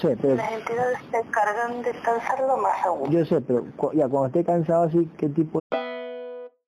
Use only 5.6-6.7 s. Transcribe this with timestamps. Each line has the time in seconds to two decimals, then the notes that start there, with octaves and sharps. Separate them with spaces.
5.72 B3 E5